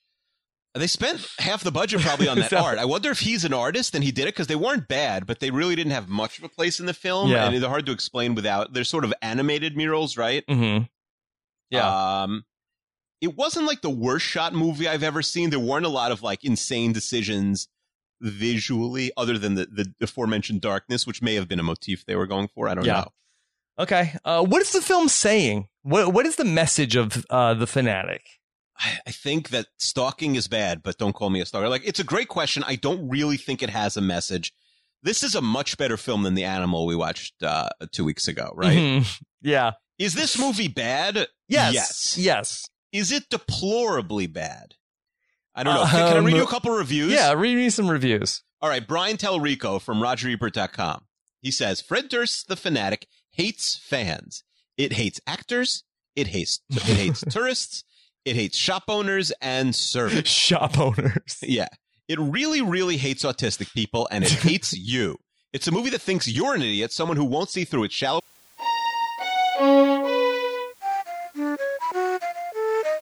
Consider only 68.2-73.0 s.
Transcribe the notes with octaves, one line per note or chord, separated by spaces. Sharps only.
A#5
F#5
C#4
B4
G5
F5
D4
C#5
B5
F#4
F5
F5
A4
D#5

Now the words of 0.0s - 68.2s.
They spent half the budget probably on that So- art. I wonder if he's an artist and he did it because they weren't bad, but they really didn't have much of a place in the film, Yeah. and they're hard to explain without. They're sort of animated murals, right? Mm-hmm. Yeah. Um, it wasn't like the worst shot movie I've ever seen. There weren't a lot of like insane decisions visually, other than the, the aforementioned darkness, which may have been a motif they were going for. I don't Yeah. know. Okay. Uh, what is the film saying? What What is the message of uh, the fanatic? I I think that stalking is bad, but don't call me a stalker. Like, it's a great question. I don't really think it has a message. This is a much better film than The Animal we watched uh, two weeks ago, right? Mhm. Yeah. Is this movie bad? Yes. Yes. Yes. Is it deplorably bad? I don't know. Can, can I read you a Um, couple reviews? Yeah. Read me some reviews. All right. Brian Tallerico from RogerEbert.com. He says, Fred Durst, the fanatic, hates fans. It hates actors. It hates, it hates tourists. It hates shop owners and servants. Shop owners. Yeah. It really, really hates autistic people and it hates you. It's a movie that thinks you're an idiot, someone who won't see through its shallow